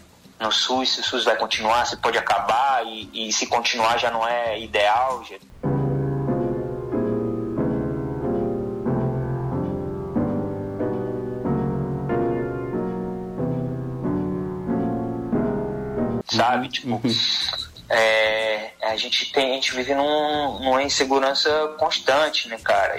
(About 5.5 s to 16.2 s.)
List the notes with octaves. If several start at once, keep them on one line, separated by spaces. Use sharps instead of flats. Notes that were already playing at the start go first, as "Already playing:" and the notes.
C#2 C#3 E3 G3 B3
B2 G#3 C4 F4
A#2 G3 C4 E4 G#4
D2 C3 E3 G#3 C#4
A#2 G3 C4 F4 G#4
C#2 C3 F3 A3 C4
F2 D3 G3
G#2 D#3 G3 B3 D4
B2 G3 B3 D#4
D2 C#3 F#3 A#3
B2 G#3 C#4 F4 A#4
F#3 A#3 D#4
E2 C3 E3
F#2 D3 F#3
A#2 F3 A3 C#4 F#4
C2 C3 D#3 G#3
A#2 G3 B3 D#4